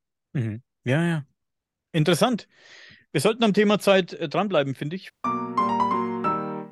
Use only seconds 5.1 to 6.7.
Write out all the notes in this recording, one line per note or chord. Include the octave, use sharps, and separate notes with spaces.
B2 F#3 A#3 D6
A#2 G3 A#3 C6
A#5
B5
A#2 F#3 A#3 C6
D#3 G3 A#3 E6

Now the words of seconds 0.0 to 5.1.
Mhm. Ja, ja. Interessant. Wir sollten am Thema Zeit äh, dranbleiben, finde ich.